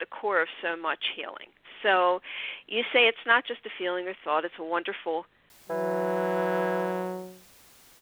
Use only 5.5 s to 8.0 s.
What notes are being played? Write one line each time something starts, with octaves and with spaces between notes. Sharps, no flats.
E3 F#3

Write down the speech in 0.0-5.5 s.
the core of so much healing. So you say it's not just a feeling or thought; it's a wonderful